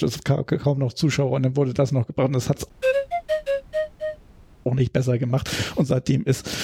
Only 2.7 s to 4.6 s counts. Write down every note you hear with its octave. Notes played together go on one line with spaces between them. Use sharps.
C5
C#5
F5
D#5
C#5
D#5
D#5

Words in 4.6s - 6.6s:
auch nicht besser gemacht. Und seitdem ist